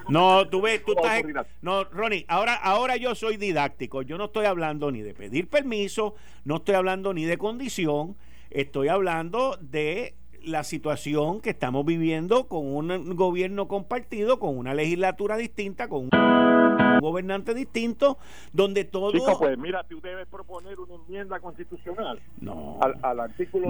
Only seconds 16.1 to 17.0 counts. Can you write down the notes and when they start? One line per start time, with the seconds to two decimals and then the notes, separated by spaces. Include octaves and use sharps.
16.13 G#3 B3 E4
16.79 G#3 B3 E4